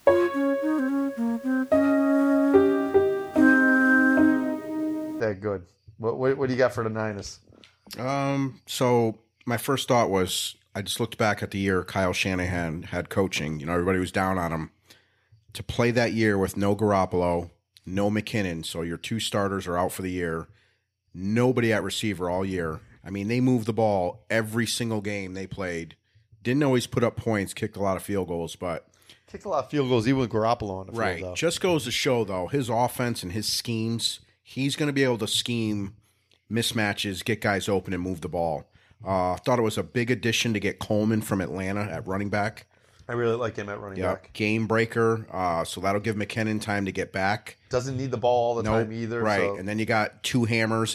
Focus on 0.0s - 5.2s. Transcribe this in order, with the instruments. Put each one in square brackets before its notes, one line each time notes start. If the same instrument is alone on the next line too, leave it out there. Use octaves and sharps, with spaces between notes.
[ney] F4 [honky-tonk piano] C#5
[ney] C#4
D#4
C4
C#4
A#3
C4
[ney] C#4 [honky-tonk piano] D#5
[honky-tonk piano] G4
G4
[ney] C4 [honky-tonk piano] D#4
[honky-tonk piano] D#4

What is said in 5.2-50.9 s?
that good. What, what, what do you got for the Niners? Um, so my first thought was I just looked back at the year Kyle Shanahan had coaching. You know, everybody was down on him. To play that year with no Garoppolo, no McKinnon, so your two starters are out for the year. Nobody at receiver all year. I mean, they moved the ball every single game they played. Didn't always put up points, kicked a lot of field goals, but kicked a lot of field goals even with Garoppolo on the field. Right. Though. Just goes to show though, his offense and his schemes he's going to be able to scheme mismatches, get guys open, and move the ball. Uh, thought it was a big addition to get Coleman from Atlanta at running back. I really like him at running yep. back. Game breaker. Uh, so that'll give McKinnon time to get back. Doesn't need the ball all the nope. time either. Right. So. And then you got two hammers